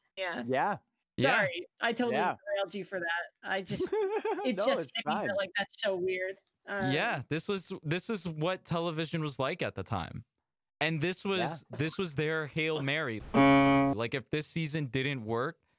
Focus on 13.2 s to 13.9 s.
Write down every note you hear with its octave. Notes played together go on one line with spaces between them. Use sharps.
C#3